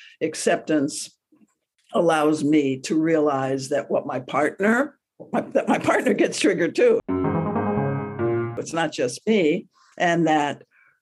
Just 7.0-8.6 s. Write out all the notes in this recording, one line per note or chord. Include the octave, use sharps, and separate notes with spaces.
F#2
G#2 D#3
E3
G#3
G#2 A#3
G#3
C#3
A#2